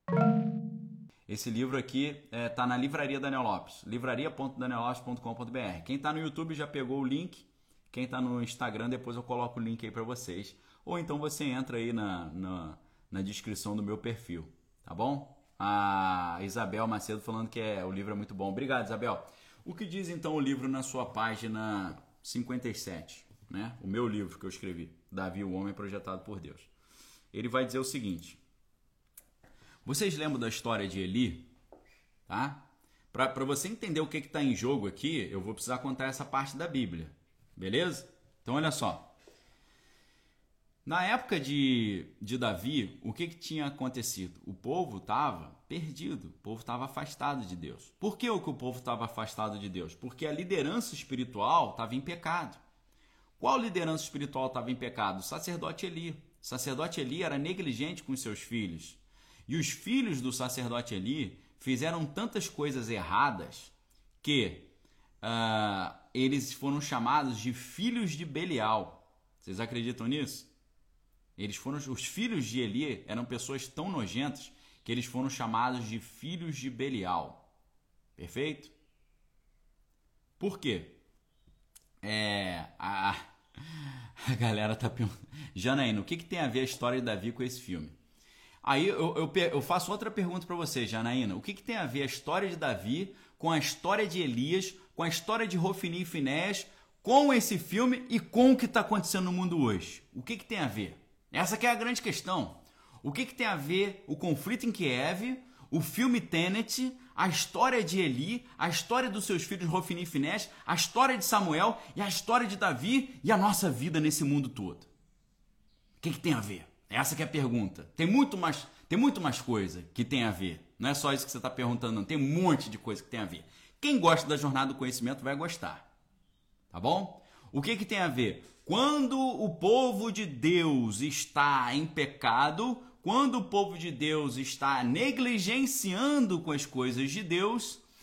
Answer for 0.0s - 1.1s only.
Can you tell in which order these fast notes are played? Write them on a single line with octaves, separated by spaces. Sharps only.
F3 D3 G#3 A3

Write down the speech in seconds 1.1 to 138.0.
Esse livro aqui está é, tá na livraria Daniel Lopes, livraria.daniellopes.com.br. Quem está no YouTube já pegou o link, quem está no Instagram, depois eu coloco o link aí para vocês. Ou então você entra aí na, na, na descrição do meu perfil, tá bom? A Isabel Macedo falando que é, o livro é muito bom. Obrigado, Isabel. O que diz então o livro na sua página 57? Né? O meu livro que eu escrevi, Davi, o Homem Projetado por Deus. Ele vai dizer o seguinte: Vocês lembram da história de Eli? Tá? Para você entender o que está em jogo aqui, eu vou precisar contar essa parte da Bíblia. Beleza? Então, olha só. Na época de, de Davi, o que, que tinha acontecido? O povo estava perdido, o povo estava afastado de Deus. Por que o, que o povo estava afastado de Deus? Porque a liderança espiritual estava em pecado. Qual liderança espiritual estava em pecado? O sacerdote Eli. O sacerdote Eli era negligente com seus filhos. E os filhos do sacerdote Eli fizeram tantas coisas erradas que uh, eles foram chamados de filhos de Belial. Vocês acreditam nisso? Eles foram os filhos de Eli eram pessoas tão nojentas que eles foram chamados de filhos de Belial. Perfeito? Por quê? É, a, a galera tá perguntando. Janaína, o que, que tem a ver a história de Davi com esse filme? Aí eu, eu, eu faço outra pergunta para você, Janaína. O que, que tem a ver a história de Davi com a história de Elias, com a história de Rofini e Finés, com esse filme e com o que está acontecendo no mundo hoje? O que, que tem a ver? Essa que é a grande questão. O que, que tem a ver o conflito em Kiev, o filme Tenet, a história de Eli, a história dos seus filhos Rofini e Finés, a história de Samuel e a história de Davi e a nossa vida nesse mundo todo? O que, que tem a ver? Essa que é a pergunta. Tem muito mais, tem muito mais coisa que tem a ver. Não é só isso que você está perguntando, não. Tem um monte de coisa que tem a ver. Quem gosta da jornada do conhecimento vai gostar. Tá bom? O que, que tem a ver? Quando o povo de Deus está em pecado, quando o povo de Deus está negligenciando com as coisas de Deus,